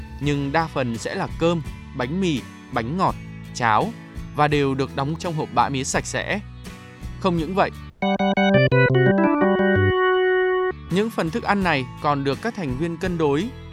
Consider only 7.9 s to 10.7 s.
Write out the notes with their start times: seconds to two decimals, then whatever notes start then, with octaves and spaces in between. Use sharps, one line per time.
8.02 G3 F#5
8.19 G3 F#5
8.37 G3 F#5
8.54 C3 D5
8.72 C3 B4
8.90 C3 F#4
9.06 G3
9.18 E4
9.24 D4
9.41 G3 F#4
9.59 G3
9.76 G2